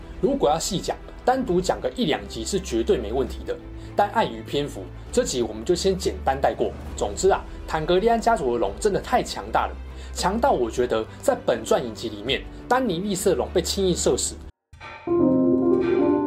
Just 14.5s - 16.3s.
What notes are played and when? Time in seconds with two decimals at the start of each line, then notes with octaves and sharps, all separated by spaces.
15.07 F4
15.19 C4 D#4
15.44 F4
15.52 G4
15.62 F4
15.71 G4
15.81 F4
15.89 G4
15.98 D4 F4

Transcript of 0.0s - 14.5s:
如果要细讲，单独讲个一两集是绝对没问题的。但碍于篇幅，这集我们就先简单带过。总之啊，坦格利安家族的龙真的太强大了，强到我觉得在本传影集里面，丹尼利瑟龙被轻易射死，